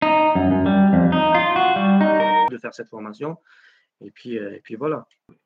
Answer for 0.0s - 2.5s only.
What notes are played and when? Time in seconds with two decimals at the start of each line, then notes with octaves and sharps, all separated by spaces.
0.02 D#4
0.35 F#2
0.51 F#2
0.66 G3
0.93 F2
1.12 D#4
1.35 F4
1.56 F#4
1.76 G3
2.01 D#4
2.20 A#4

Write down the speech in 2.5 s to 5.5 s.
de faire cette formation et puis, et puis voilà.